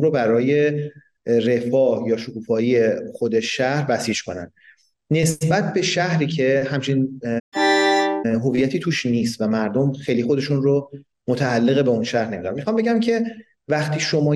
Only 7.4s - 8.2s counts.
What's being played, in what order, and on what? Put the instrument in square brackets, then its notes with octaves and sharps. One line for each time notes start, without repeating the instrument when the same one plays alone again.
[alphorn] G3 [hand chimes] D#4 A5 [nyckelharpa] G4 [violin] A6 B6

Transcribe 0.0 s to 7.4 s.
رو برای رفاه یا شکوفایی خود شهر بسیج کنن. نسبت به شهری که همچین